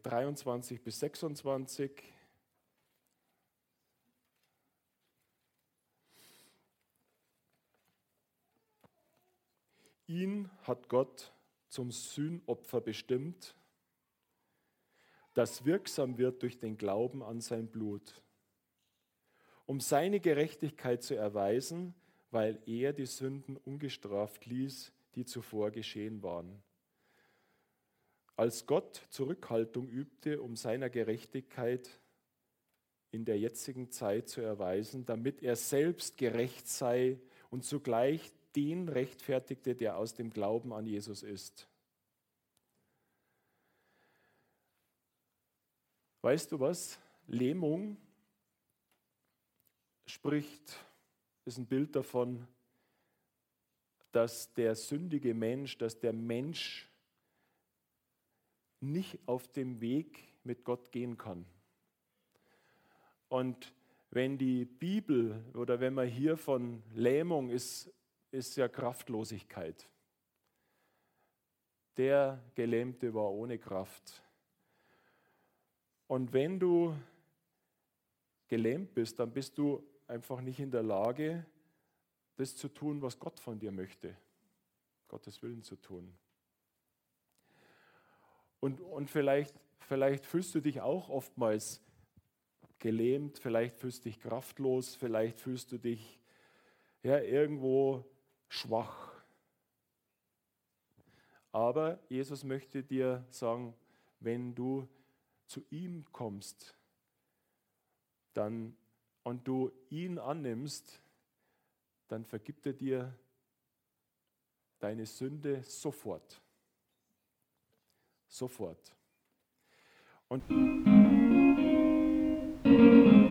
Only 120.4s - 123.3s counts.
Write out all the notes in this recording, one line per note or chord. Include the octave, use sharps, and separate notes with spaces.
C4 D#4
G#3 C4
A#3 C#4
C#4 F4
C4 D#4
A#3 C#4
A#3 C#4
A#3 C#4
G#3 C4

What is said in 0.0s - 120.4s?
23 bis 26. Ihn hat Gott zum Sühnopfer bestimmt, das wirksam wird durch den Glauben an sein Blut, um seine Gerechtigkeit zu erweisen, weil er die Sünden ungestraft ließ, die zuvor geschehen waren als Gott Zurückhaltung übte, um seiner Gerechtigkeit in der jetzigen Zeit zu erweisen, damit er selbst gerecht sei und zugleich den rechtfertigte, der aus dem Glauben an Jesus ist. Weißt du was? Lähmung spricht, ist ein Bild davon, dass der sündige Mensch, dass der Mensch nicht auf dem Weg mit Gott gehen kann. Und wenn die Bibel oder wenn man hier von Lähmung ist, ist ja Kraftlosigkeit. Der Gelähmte war ohne Kraft. Und wenn du gelähmt bist, dann bist du einfach nicht in der Lage, das zu tun, was Gott von dir möchte. Gottes Willen zu tun. Und, und vielleicht, vielleicht fühlst du dich auch oftmals gelähmt, vielleicht fühlst du dich kraftlos, vielleicht fühlst du dich ja, irgendwo schwach. Aber Jesus möchte dir sagen, wenn du zu ihm kommst dann, und du ihn annimmst, dann vergibt er dir deine Sünde sofort. Sofort. Und